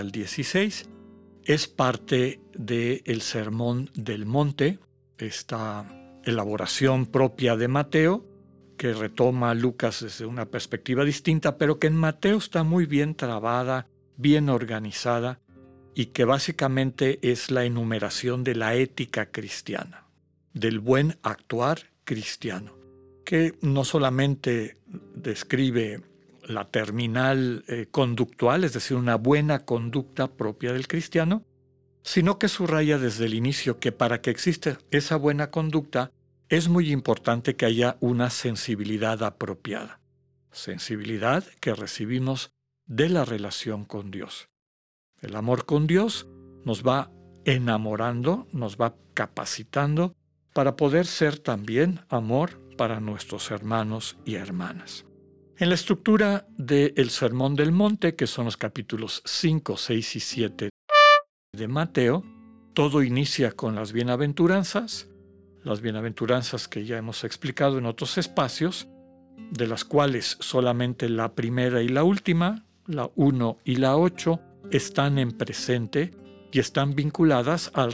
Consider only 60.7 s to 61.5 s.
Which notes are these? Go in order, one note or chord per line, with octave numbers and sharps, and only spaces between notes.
D5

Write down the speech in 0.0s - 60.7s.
al 16. Es parte del el Sermón del Monte, esta elaboración propia de Mateo, que retoma Lucas desde una perspectiva distinta, pero que en Mateo está muy bien trabada bien organizada y que básicamente es la enumeración de la ética cristiana, del buen actuar cristiano, que no solamente describe la terminal eh, conductual, es decir, una buena conducta propia del cristiano, sino que subraya desde el inicio que para que exista esa buena conducta es muy importante que haya una sensibilidad apropiada, sensibilidad que recibimos de la relación con Dios. El amor con Dios nos va enamorando, nos va capacitando para poder ser también amor para nuestros hermanos y hermanas. En la estructura del Sermón del Monte, que son los capítulos 5, 6 y 7